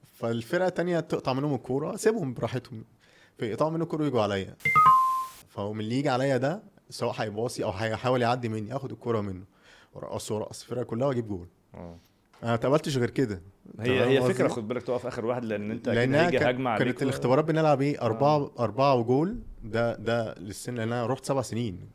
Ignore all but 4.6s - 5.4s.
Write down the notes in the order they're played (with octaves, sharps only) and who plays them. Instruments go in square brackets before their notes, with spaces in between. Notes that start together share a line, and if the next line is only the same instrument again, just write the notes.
[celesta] C7
D#6
C6